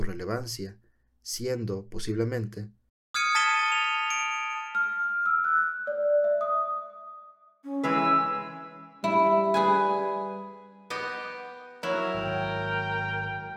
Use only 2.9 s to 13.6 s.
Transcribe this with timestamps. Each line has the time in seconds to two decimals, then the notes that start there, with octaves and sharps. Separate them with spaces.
3.14 D#6 F6 G#6 C#7 D#7
3.35 A5 A6 B6 D#7 E7 G7
3.72 F7
4.10 D7
4.75 F6
5.26 E6
5.44 F#6
5.87 D5
6.24 E5
6.41 D#6
7.64 C#4
7.83 E3 G#3 B4 E6
9.04 G3 E4
9.54 G#4 B4 G#5
10.90 B3 G4 D#5
11.83 F#3 E4 A#4
12.14 G#1 G5